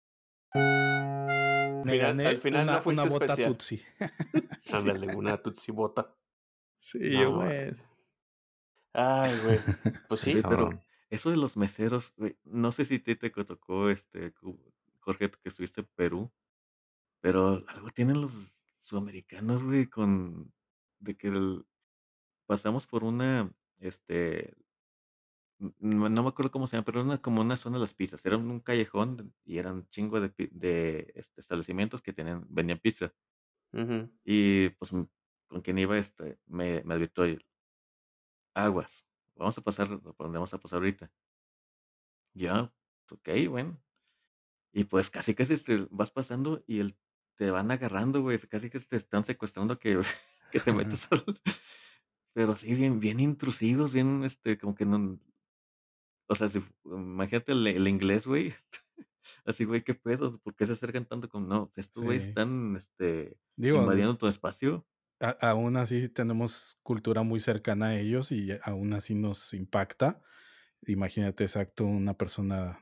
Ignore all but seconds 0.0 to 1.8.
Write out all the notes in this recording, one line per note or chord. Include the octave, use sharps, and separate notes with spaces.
C#3 F#5
F5